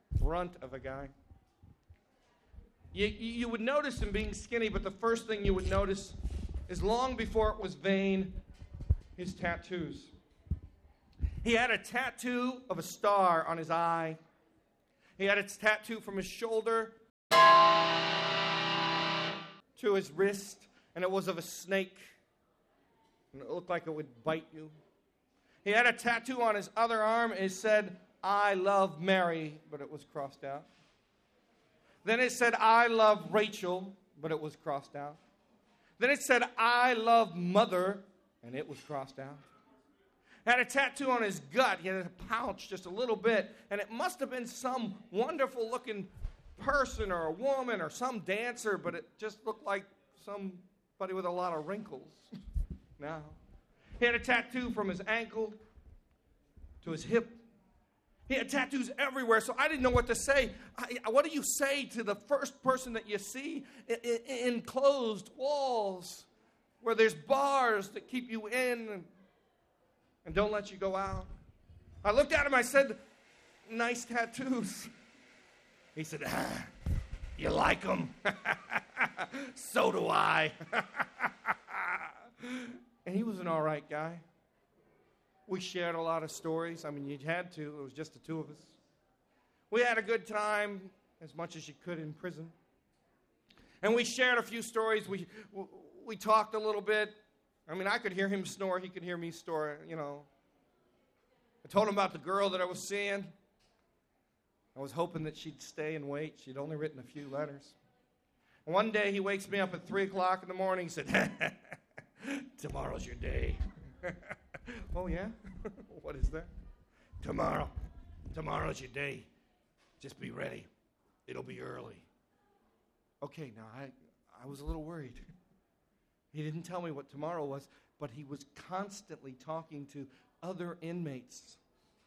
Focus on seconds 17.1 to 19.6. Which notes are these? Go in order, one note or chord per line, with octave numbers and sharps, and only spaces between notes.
E3 G3 E5 G#5 C6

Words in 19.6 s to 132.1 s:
to his wrist, and it was of a snake. And it looked like it would bite you. He had a tattoo on his other arm. and It said, I love Mary, but it was crossed out. Then it said, I love Rachel, but it was crossed out. Then it said, I love Mother, and it was crossed out. Had a tattoo on his gut. He had a pouch just a little bit, and it must have been some wonderful looking person or a woman or some dancer, but it just looked like somebody with a lot of wrinkles now. He had a tattoo from his ankle to his hip. He had tattoos everywhere, so I didn't know what to say. I, what do you say to the first person that you see in, in, in closed walls where there's bars that keep you in and, don't let you go out? I looked at him, I said, Nice tattoos. He said, ah, You like them? so do I. and he was an all right guy. We shared a lot of stories. I mean, you had to, it was just the two of us. We had a good time, as much as you could in prison. And we shared a few stories. We, we talked a little bit. I mean, I could hear him snore, he could hear me snore, you know. I told him about the girl that I was seeing. I was hoping that she'd stay and wait. She'd only written a few letters. And one day he wakes me up at 3 o'clock in the morning. He said, Tomorrow's your day. oh, yeah? what is that? Tomorrow. Tomorrow's your day. Just be ready. It'll be early. Okay, now I, I was a little worried. He didn't tell me what tomorrow was, but he was constantly talking to other inmates.